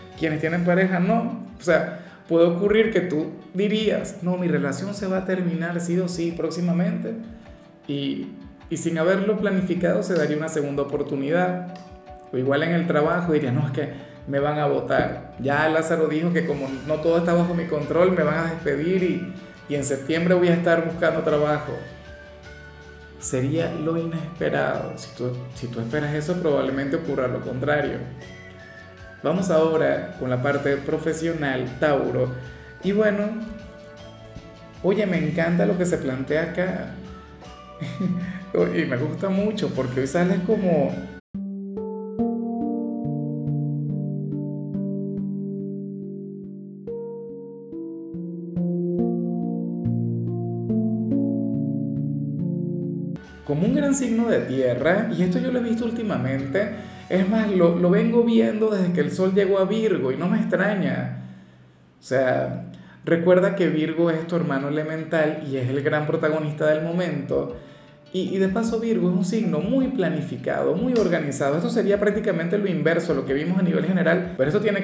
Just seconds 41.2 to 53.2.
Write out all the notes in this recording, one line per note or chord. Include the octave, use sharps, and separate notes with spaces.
G3
A4
A#3
D4
D3
D3
G3
D4
G3
G3
D4
F4
G3
A#4
C#4
E4
F3
F3
A#3
D4
A#2
F4
A3
C#4
D3
D3
F3
C#4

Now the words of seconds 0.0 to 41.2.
Quienes tienen pareja, no. O sea, puede ocurrir que tú dirías, no, mi relación se va a terminar sí o sí próximamente. Y, y sin haberlo planificado se daría una segunda oportunidad. O igual en el trabajo dirías, no, es que me van a votar. Ya Lázaro dijo que como no todo está bajo mi control, me van a despedir y, y en septiembre voy a estar buscando trabajo sería lo inesperado. Si tú, esperas eso, probablemente ocurra lo contrario. Vamos ahora con la parte profesional, Tauro. Y bueno, oye, me encanta lo que se plantea acá. y me gusta mucho porque hoy sales como,